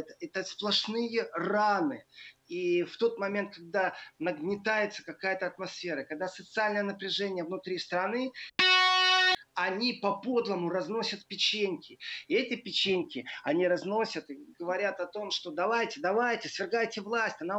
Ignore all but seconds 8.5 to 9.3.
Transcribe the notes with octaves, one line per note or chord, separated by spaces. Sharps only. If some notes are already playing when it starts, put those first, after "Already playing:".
F#4